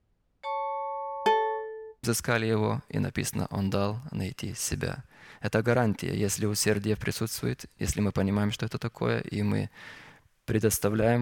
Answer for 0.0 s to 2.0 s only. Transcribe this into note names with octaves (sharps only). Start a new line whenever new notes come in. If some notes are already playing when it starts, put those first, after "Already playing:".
C#5 A5 C#6
A4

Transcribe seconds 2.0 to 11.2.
взыскали его, и написано, он дал найти себя. Это гарантия, если усердие присутствует, если мы понимаем, что это такое, и мы предоставляем